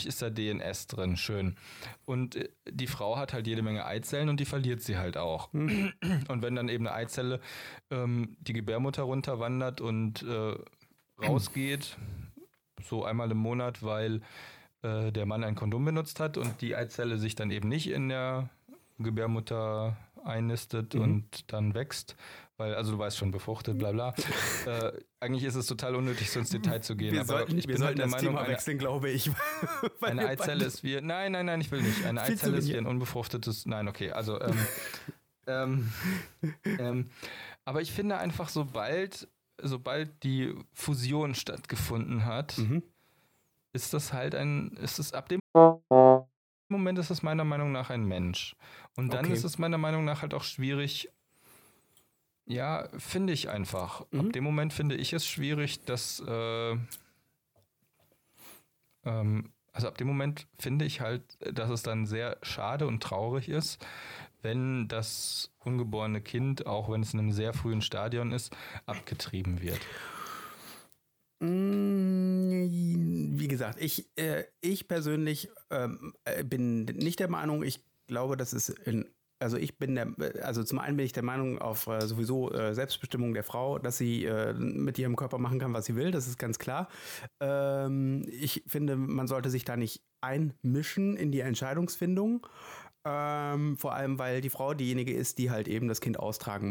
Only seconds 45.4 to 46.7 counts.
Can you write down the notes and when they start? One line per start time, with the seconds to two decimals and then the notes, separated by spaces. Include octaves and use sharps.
45.55 E3
45.91 C3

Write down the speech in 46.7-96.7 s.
Moment ist es meiner Meinung nach ein Mensch. Und dann Okay. ist es meiner Meinung nach halt auch schwierig, ja, finde ich einfach. Mhm. Ab dem Moment finde ich es schwierig, dass, äh, ähm, also ab dem Moment finde ich halt, dass es dann sehr schade und traurig ist, wenn das ungeborene Kind, auch wenn es in einem sehr frühen Stadion ist, abgetrieben wird. Mm, Wie gesagt, ich, äh, ich persönlich ähm, äh, bin nicht der Meinung, ich glaube, das ist in also ich bin der, also zum einen bin ich der Meinung auf äh, sowieso äh, Selbstbestimmung der Frau, dass sie äh, mit ihrem Körper machen kann, was sie will, das ist ganz klar. Ähm, ich finde, man sollte sich da nicht einmischen in die Entscheidungsfindung. Ähm, vor allem, weil die Frau diejenige ist, die halt eben das Kind austragen